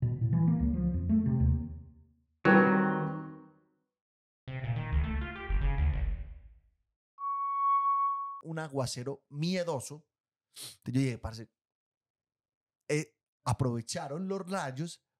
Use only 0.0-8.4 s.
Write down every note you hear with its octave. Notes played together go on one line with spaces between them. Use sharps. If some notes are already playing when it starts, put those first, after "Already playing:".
B2
A2
E3
A#3
C#2
F3
F2
A3
C3
D#2
D#3 F#3 G3 C4 B4
C3
A#2
D#3
C#2
A3
F4
G4
G1
C#3
D2
G#1
C#6